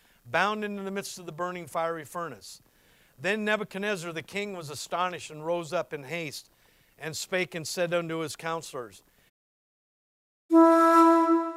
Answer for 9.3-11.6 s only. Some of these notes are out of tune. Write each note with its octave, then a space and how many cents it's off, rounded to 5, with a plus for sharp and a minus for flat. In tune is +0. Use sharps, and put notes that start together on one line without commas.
E4 +5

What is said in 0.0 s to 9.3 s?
bound into the midst of the burning fiery furnace. Then Nebuchadnezzar the king was astonished and rose up in haste and spake and said unto his counselors,